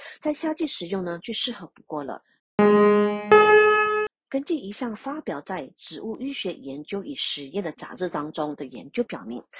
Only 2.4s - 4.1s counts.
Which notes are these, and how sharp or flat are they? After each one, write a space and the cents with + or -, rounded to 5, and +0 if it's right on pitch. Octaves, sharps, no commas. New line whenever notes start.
G#3 -5
G#4 +35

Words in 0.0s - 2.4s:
在夏季使用呢，最适合不过了。